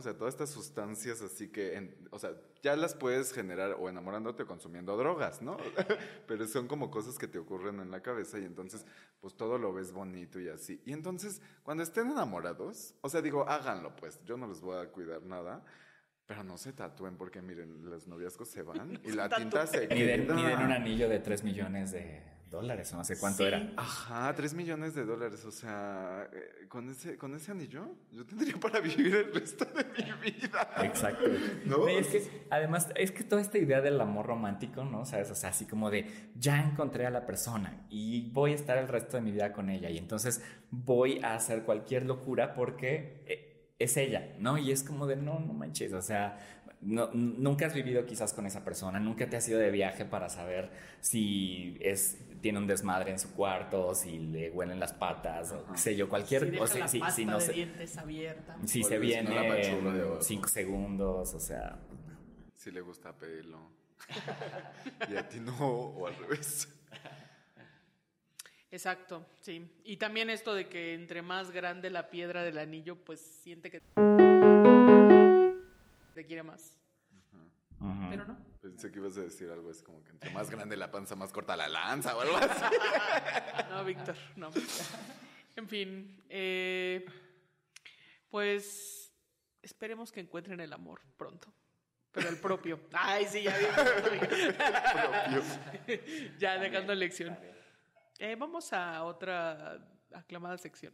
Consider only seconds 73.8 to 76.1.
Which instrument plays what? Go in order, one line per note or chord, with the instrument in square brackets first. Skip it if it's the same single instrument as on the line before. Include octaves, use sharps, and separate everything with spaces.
[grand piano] G#3
F#4
G#3
B3
G#3
F#4